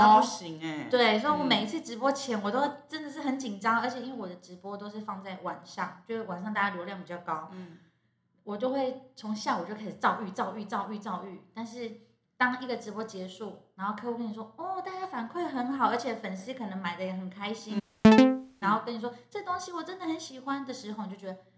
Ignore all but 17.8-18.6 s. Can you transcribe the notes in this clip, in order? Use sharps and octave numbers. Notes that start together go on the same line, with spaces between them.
A3
A4
C4